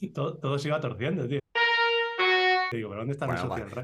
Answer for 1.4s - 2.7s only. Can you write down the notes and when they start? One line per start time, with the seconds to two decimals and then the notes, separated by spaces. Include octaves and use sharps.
1.55 A#4
2.18 F#4